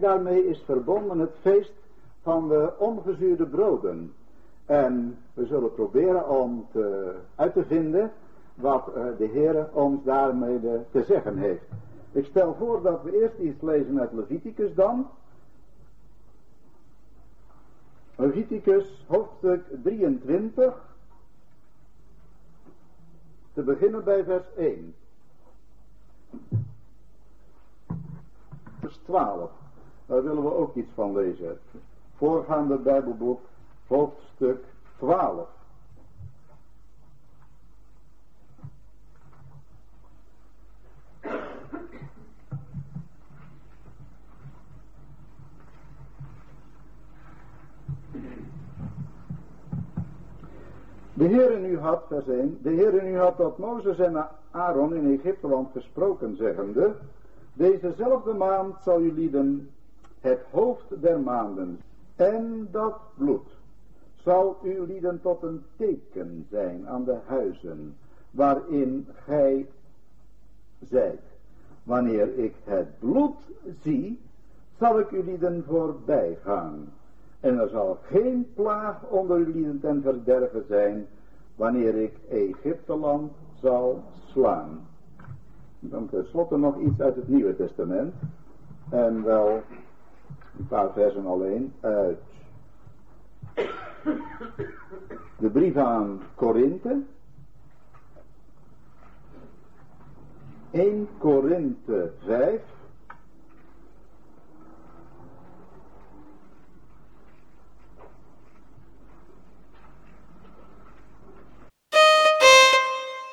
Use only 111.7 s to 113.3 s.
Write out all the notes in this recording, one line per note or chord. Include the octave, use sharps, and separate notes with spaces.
D#5
C5